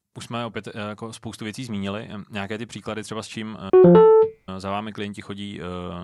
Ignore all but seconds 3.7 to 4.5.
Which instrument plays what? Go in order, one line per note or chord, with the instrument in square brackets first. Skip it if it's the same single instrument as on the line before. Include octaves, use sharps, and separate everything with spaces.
[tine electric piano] F#4
F3
A4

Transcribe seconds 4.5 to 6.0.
za vámi klienti chodí